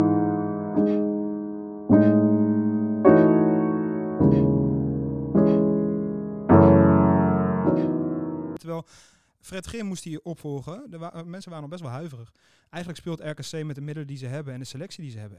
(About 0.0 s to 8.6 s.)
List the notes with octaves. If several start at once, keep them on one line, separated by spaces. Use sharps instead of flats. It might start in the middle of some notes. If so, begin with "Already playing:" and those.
Already playing: G#2 E3 G#3 D#4
G#3 D#4 G#4
A2 G#3 D#4
E3 A3 D#4 F#4 C#5
D#2 C#3 E3 G#3
E3 G#3 C#4 G#4
F#2 C#3 E3 A3 C#4
E3 B3 D#4 F#4 C#5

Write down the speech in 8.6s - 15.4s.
Terwijl Fred Grim moest hij opvolgen. Wa- mensen waren nog best wel huiverig. Eigenlijk speelt RKC met de middelen die ze hebben en de selectie die ze hebben